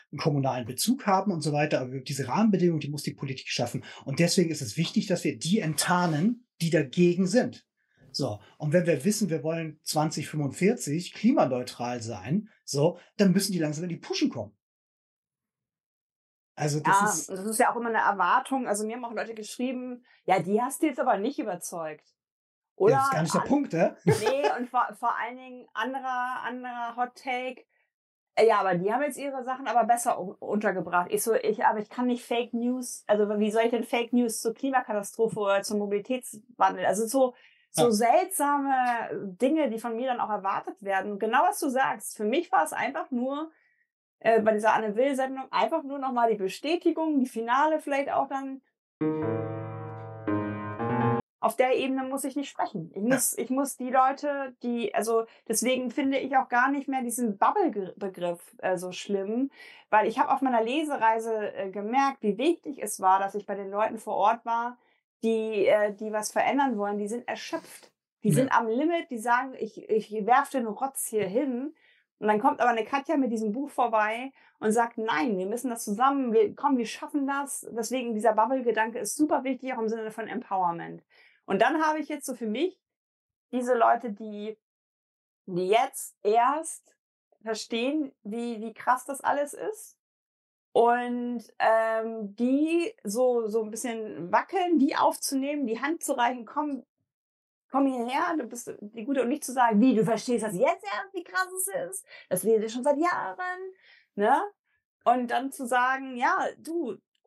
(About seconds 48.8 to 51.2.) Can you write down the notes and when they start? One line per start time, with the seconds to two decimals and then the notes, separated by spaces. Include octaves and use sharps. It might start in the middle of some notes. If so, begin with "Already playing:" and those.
49.01 D#3
49.22 A2
50.27 G#2
50.79 A#2
50.89 B2
51.00 A#2